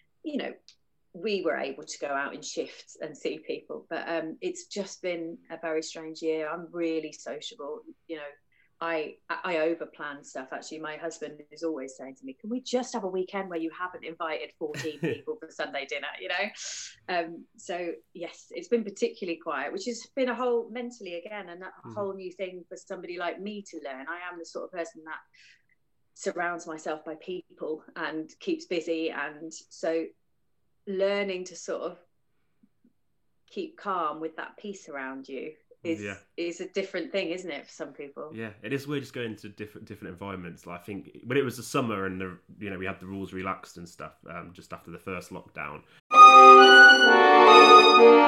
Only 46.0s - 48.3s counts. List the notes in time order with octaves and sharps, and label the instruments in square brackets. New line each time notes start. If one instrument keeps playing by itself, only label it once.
[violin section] C4 G4 D#6
F#6
A#3 D4 F#4 A4
D#6
A#3 D4